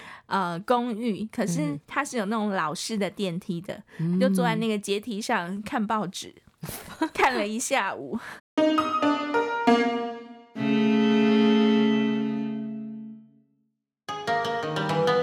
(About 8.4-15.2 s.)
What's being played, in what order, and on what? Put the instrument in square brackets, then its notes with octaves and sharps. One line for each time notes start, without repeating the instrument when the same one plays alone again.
[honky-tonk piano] D#4
D#6
D4
A#4
A#3
[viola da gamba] C#3 A3
[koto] G#4
A#3
A#3
D#3
G3
E3
B3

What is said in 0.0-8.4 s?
呃公寓，可是他是有那种老式的电梯的，嗯、就坐在那个阶梯上看报纸。看了一下午，